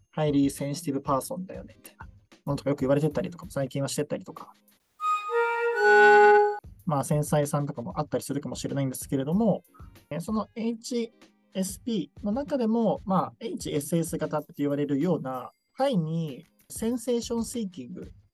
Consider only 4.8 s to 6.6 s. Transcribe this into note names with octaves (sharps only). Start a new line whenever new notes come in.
D#6
A#4 A5
G#4 F#6